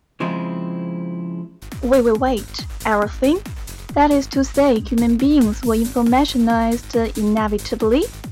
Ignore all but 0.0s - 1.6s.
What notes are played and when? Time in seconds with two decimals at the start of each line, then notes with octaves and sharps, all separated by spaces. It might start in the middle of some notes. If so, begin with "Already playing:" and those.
0.20 C#3 F3 G#3 C4 E4